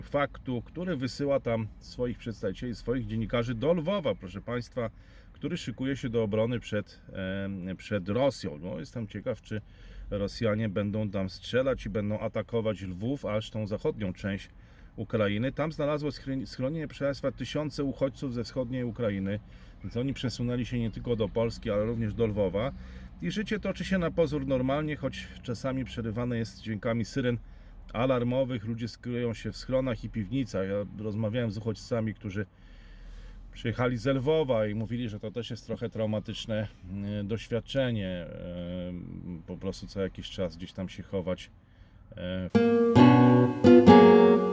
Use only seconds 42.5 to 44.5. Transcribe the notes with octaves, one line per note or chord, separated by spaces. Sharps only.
A#3
B2 C#4 D4 F#4
B3 F4
F#3 A#3 G#4 C#5